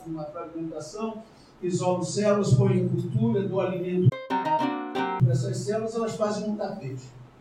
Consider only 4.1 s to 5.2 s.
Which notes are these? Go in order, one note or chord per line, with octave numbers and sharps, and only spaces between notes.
C5
F#3 G3 C4
D#3 D#4 A#5
A#3 C4 D4 F#4
F#3 A#3 C4 G4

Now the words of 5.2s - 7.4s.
para essas células, elas fazem um tapete.